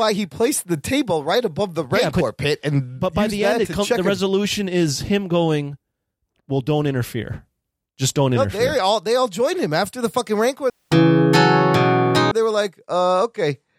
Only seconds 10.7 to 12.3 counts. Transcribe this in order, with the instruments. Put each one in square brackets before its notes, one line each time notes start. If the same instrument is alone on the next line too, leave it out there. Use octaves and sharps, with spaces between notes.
[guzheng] C#3 [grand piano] E3
[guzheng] F#3 C#4 F#4 A4
B2
G#3 D#4